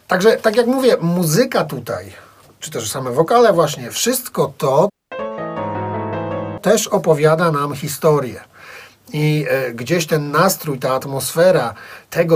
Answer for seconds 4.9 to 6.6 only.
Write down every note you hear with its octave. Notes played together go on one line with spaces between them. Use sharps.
C5
A3 C#5
E3 D#5
G#2 C#5
G#2 F#4
A3 E4
E3 C5
G#2 C#5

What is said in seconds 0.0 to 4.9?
także, tak jak mówię, muzyka tutaj, czy też same wokale właśnie, wszystko to